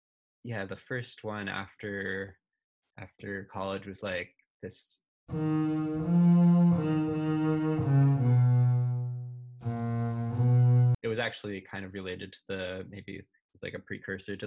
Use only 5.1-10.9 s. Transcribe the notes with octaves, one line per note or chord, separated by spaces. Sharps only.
D#3
F3
D#3
D#3
C#3
B2
A#2
B2